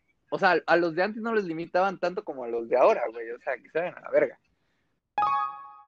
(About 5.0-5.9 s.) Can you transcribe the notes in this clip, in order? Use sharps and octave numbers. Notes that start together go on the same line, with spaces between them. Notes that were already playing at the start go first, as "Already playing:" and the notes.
G#5 C#6 D#6